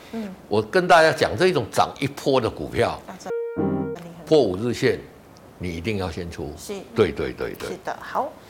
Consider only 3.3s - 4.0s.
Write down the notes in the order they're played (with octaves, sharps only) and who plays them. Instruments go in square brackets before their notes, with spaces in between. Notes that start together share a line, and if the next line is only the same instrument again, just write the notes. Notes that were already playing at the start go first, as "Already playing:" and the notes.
Already playing: [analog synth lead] A#4
[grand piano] F#2 D#3 G3 C4